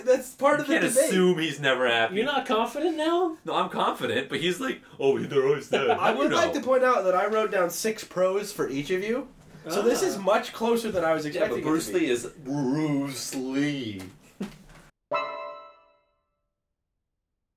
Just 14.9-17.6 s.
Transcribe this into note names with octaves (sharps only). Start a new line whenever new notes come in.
D5 E5 B5 C6 E6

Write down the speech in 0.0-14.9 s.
That's part You of the can't debate. assume he's never happy. You're not confident now. No, I'm confident, but he's like, oh, they're always sad. I How do you would like to point out that I wrote down six pros for each of you. So this is much closer than I was Yeah, expecting. but it to Bruce be. Lee is Bruce Lee.